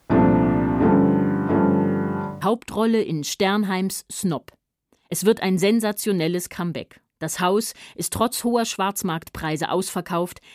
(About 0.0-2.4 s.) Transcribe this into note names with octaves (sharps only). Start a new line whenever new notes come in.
C2 A#2 F3 A3 D4
G2 D3 F3 A3 C#4
G2 D3 F3 A3 C#4